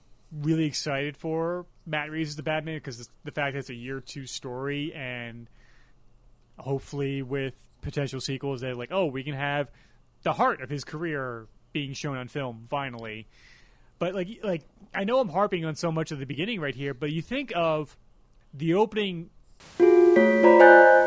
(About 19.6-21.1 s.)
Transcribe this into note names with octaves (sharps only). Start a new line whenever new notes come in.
F4 F#4 G#4
A3 C#5 B6
F4 C5 D5 A#5 B5 B6
C5 D#5 G#5 F#6 G6 A6